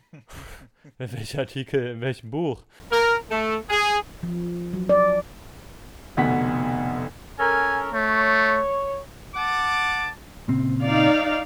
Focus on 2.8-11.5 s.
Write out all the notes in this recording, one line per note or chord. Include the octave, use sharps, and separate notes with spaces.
A#4
A3
G#4
F3
F#3
D5
F1 D2 B2 F#5 B6
C#4 A4 A#4 G#5
A3 C#5
F#5 A5 D6
A#2 C#3 C4
D#4 D5 F5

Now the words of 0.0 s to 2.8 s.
Welcher Artikel, in welchem Buch?